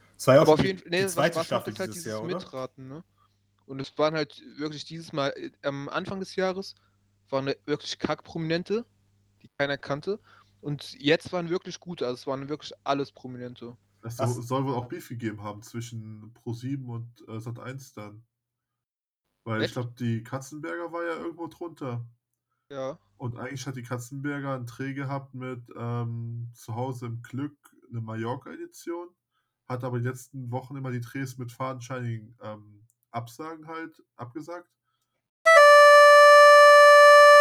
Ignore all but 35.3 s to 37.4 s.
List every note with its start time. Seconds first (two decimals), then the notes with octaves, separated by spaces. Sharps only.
35.46 E5
35.56 D5